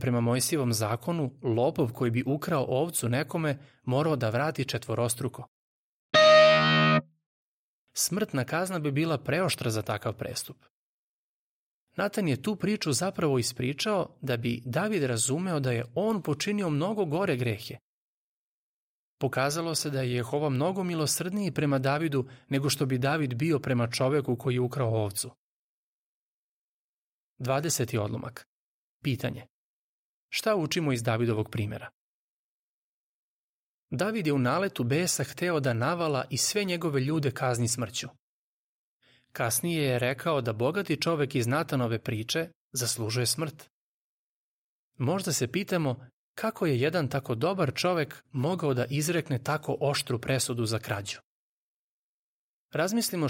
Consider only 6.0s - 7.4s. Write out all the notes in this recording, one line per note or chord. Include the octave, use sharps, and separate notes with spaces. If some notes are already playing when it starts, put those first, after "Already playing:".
D#2 D#5